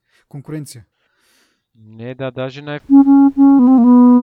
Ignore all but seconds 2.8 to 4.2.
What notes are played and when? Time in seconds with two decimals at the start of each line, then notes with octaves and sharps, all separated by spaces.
2.90 C#4
3.05 C#4
3.37 C#4
3.59 B3
3.67 C4
3.78 A#3
3.84 B3